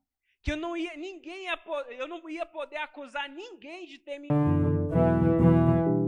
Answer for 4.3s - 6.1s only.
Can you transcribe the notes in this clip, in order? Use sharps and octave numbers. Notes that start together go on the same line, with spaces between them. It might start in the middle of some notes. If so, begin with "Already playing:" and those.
Already playing: D3
F#2 E3 B3 E4
E2 B2 E3 F#3 B3 F#4
E2 B2 E3 F#3 B3 F#4
B2 G3 D4 G4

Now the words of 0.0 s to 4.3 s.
Que eu não ia, ninguém ia, eu não ia poder acusar ninguém de ter me